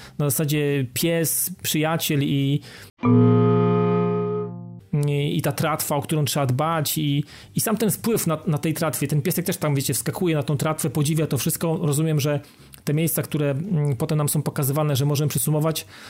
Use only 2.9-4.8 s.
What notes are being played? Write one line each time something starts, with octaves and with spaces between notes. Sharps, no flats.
A#2 F3 B3 G#4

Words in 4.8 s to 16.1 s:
i, ta tratwa, o którą trzeba dbać i, i sam ten spływ na, na tej tratwie, ten piesek też tam, wiecie, wskakuje na tą tratwę, podziwia to wszystko, rozumiem, że te miejsca, które mm, potem nam są pokazywane, że możemy przysumować,